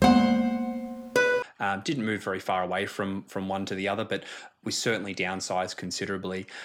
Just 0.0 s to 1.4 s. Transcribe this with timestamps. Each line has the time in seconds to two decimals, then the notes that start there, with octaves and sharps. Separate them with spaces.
0.02 G#3 A#3 B3 C5 F#5
1.16 B4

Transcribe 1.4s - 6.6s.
Um, didn't move very far away from from one to the other, but we certainly downsized considerably.